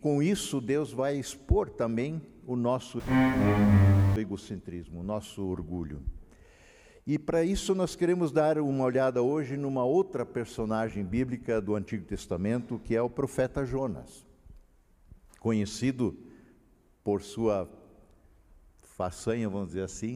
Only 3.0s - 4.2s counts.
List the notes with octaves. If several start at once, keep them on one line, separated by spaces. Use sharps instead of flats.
C3
G#2
G2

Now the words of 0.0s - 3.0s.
com isso, Deus vai expor também o nosso